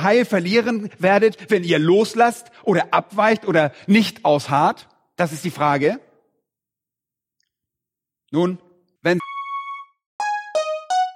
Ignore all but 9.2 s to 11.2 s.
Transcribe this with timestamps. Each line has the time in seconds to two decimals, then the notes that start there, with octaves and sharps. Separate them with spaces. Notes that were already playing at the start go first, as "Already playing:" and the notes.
Already playing: C#6
10.20 G#5
10.55 D#5
10.90 F#5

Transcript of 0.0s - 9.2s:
Heil verlieren werdet, wenn ihr loslasst oder abweicht oder nicht ausharrt? Das ist die Frage. Nun, wenn